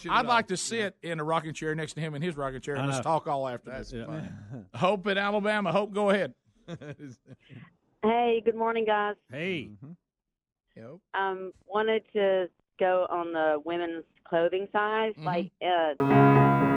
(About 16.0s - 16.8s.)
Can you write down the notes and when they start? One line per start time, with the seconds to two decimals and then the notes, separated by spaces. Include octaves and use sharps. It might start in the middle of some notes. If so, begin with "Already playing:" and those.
Already playing: C#3
16.10 C#2
16.35 C#2
16.61 C#3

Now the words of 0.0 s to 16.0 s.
it I'd like all. to sit in a rocking chair next to him in his rocking chair, and let's talk all after That's this. funny. Hope in Alabama. Hope, go ahead. Hey, good morning, guys. Hey. Yep. Um, wanted to go on the women's clothing size. Mhm. Like, uh,